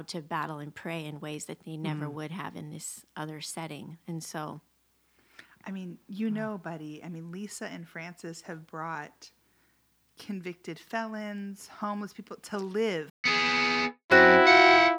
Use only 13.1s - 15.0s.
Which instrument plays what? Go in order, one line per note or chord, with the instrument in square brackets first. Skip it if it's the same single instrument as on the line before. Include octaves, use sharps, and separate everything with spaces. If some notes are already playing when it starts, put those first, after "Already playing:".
[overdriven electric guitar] B3 G#4
[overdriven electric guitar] F#2 [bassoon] C4 [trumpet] E4 [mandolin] F#4
[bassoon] F4 [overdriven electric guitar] F#5 G5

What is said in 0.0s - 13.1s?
to battle and pray in ways that they never would have in this other setting and so I mean, you know, buddy. I mean, Lisa and Francis have brought convicted felons, homeless people to live.